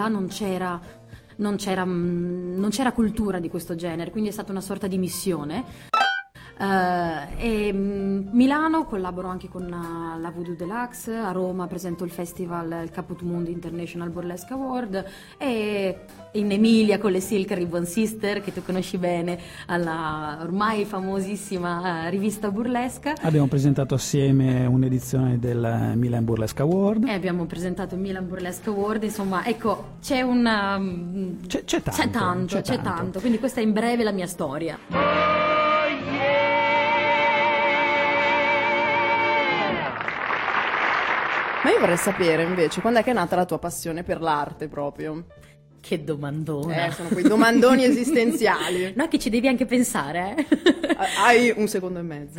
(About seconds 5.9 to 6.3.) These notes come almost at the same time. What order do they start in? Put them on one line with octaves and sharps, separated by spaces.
E6 A5 G5 F#6